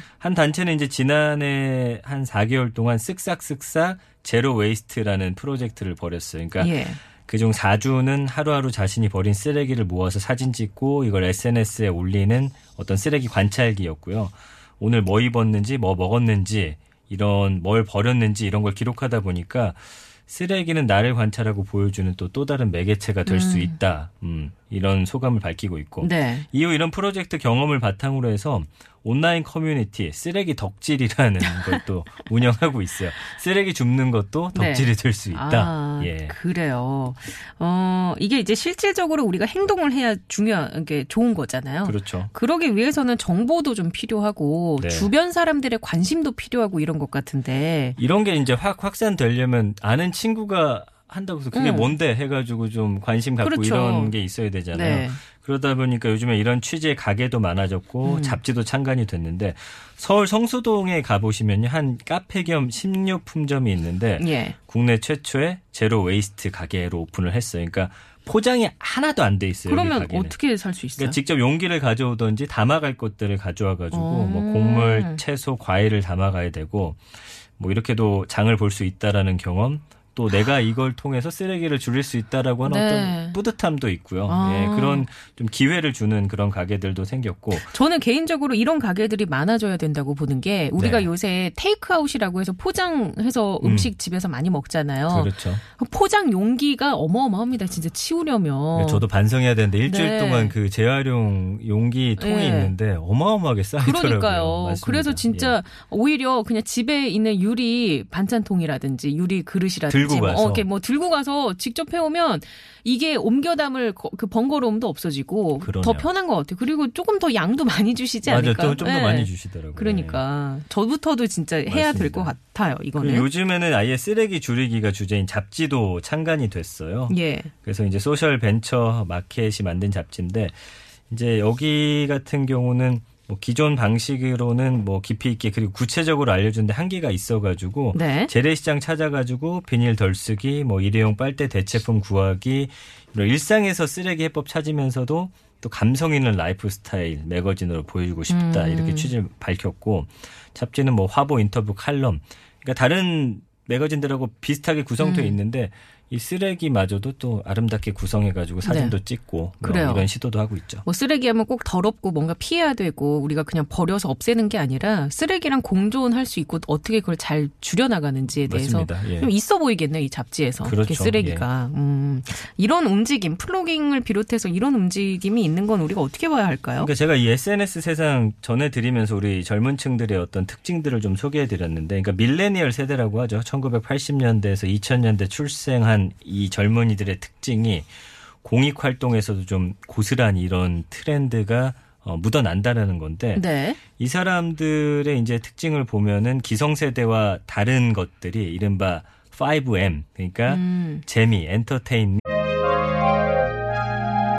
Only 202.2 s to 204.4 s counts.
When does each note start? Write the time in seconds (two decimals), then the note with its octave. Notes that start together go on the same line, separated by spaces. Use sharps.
202.25 D#2 D#3 G#3 C5 D#5
202.44 C5 D#5
202.63 C#5 F5
202.82 C#5 F5
202.97 F5
203.01 D#5 G5
203.20 C#5 F5
203.39 A#1 A#2 G#3 D#5 G5
203.68 F5 G#5